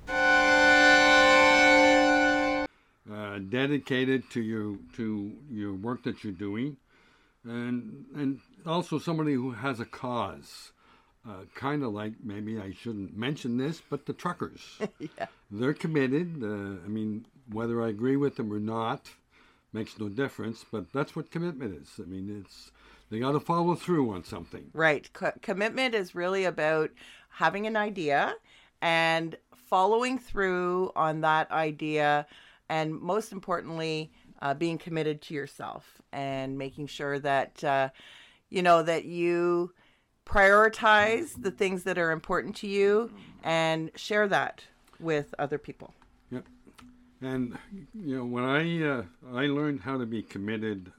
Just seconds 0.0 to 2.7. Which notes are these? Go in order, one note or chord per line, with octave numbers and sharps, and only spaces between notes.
D4 C5 F#5 G5 A5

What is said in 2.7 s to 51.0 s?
uh, dedicated to your to your work that you're doing, and and also somebody who has a cause. Uh, kind of like maybe I shouldn't mention this, but the truckers. yeah. They're committed. Uh, I mean, whether I agree with them or not makes no difference. But that's what commitment is. I mean, it's they got to follow through on something. Right. Co- commitment is really about having an idea and following through on that idea, and most importantly, uh, being committed to yourself and making sure that uh, you know that you prioritize the things that are important to you and share that with other people. Yep. And you know, when I uh, I learned how to be committed